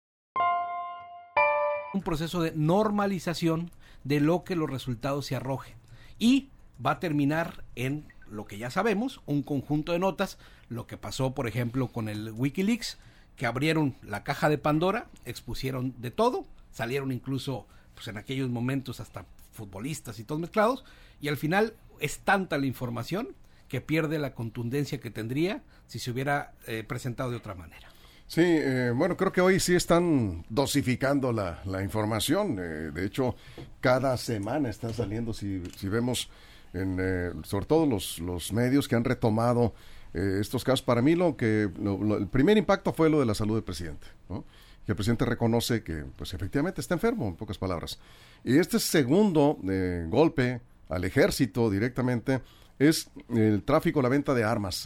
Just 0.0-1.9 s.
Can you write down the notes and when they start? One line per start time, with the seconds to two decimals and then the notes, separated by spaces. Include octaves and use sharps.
0.36 F5 C6
1.37 D5 A5 B5 D7